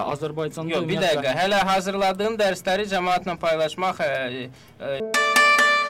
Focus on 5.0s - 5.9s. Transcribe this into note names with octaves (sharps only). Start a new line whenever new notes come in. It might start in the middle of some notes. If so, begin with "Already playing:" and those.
Already playing: A3
D5
D5
D5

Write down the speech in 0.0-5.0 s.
Azərbaycanda Yox, bir dəqiqə. Hələ hazırladığın dərsləri cəmaətlə paylaşmaq ə, ə,